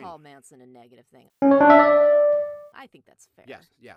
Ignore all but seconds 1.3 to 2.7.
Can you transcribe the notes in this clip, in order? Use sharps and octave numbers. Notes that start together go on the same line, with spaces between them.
C#4
C#5
D4
E5
D5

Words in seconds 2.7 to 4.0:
I think that's fair. Yes. Yeah.